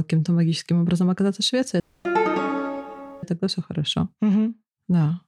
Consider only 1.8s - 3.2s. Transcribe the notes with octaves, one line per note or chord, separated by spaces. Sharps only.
F4
A4
D#4
C#4